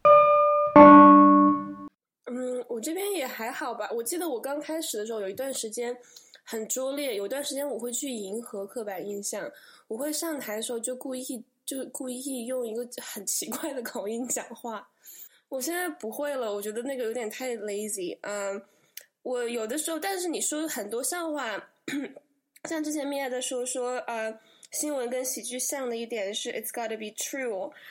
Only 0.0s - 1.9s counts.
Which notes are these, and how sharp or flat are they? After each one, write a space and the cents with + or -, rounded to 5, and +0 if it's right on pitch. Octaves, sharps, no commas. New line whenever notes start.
D5 +0 D6 +45
G3 +10 D4 +0 C#6 -10